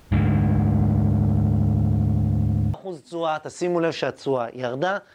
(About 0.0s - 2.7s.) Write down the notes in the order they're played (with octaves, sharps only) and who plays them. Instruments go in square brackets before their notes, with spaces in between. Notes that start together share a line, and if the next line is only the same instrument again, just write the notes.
[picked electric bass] D2 G#2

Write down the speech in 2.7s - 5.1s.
תשואה, תשימו לב שהתשואה ירדה,